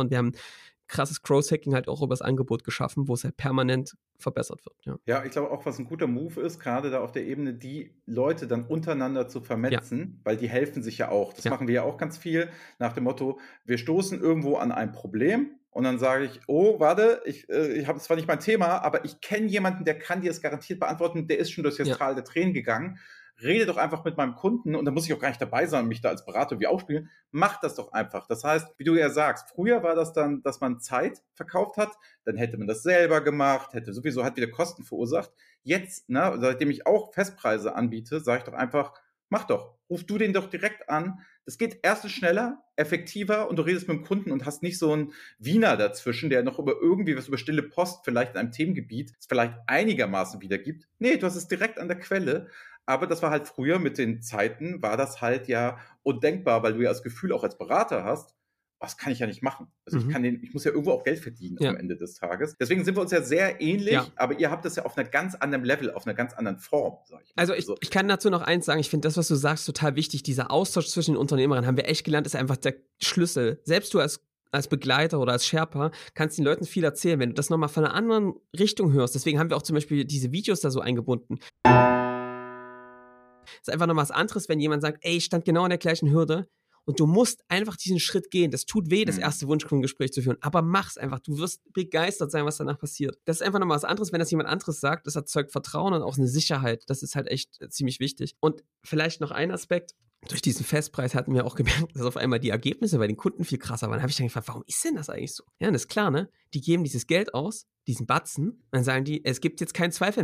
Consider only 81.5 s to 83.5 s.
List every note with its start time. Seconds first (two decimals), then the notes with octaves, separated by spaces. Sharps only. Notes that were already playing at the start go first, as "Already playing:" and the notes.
81.65 B2 A5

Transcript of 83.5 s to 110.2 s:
ist einfach noch was anderes, wenn jemand sagt, ey, ich stand genau an der gleichen Hürde und du musst einfach diesen Schritt gehen. Das tut weh, das mhm. erste Wunschkundengespräch zu führen. Aber mach's einfach. Du wirst begeistert sein, was danach passiert. Das ist einfach nochmal was anderes, wenn das jemand anderes sagt. Das erzeugt Vertrauen und auch eine Sicherheit. Das ist halt echt ziemlich wichtig. Und vielleicht noch ein Aspekt. Durch diesen Festpreis hatten wir auch gemerkt, dass auf einmal die Ergebnisse bei den Kunden viel krasser waren. Da habe ich dann gefragt, warum ist denn das eigentlich so? Ja, das ist klar, ne? Die geben dieses Geld aus diesen Batzen, dann sagen die, es gibt jetzt keinen Zweifel